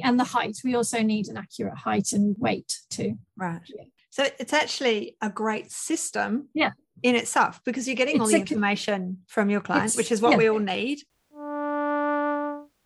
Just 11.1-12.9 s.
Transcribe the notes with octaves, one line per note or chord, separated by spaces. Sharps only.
D4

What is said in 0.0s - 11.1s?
And the height. We also need an accurate height and weight too. Right. So it's actually a great system yeah. in itself because you're getting all the information from your client, which is what yeah. we all need.